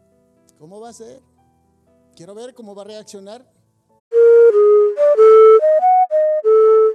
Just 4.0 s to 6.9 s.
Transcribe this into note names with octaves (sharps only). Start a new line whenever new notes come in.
A#4
G#4
D5
A4
D#5
F#5
D#5
A4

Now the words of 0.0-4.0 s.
¿cómo va a ser? Quiero ver cómo va a reaccionar.